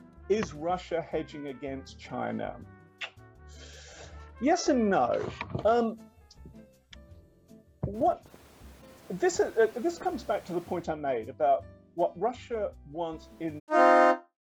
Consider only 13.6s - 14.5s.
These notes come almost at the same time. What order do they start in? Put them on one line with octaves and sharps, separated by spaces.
D#4 F4 C4